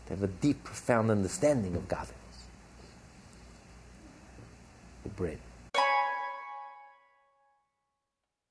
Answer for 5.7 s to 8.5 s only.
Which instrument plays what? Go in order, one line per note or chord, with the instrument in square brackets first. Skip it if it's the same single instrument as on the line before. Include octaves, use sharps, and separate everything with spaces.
[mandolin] C#5 G#5 B5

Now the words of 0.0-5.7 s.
They have a deep, profound understanding of godliness. The brain.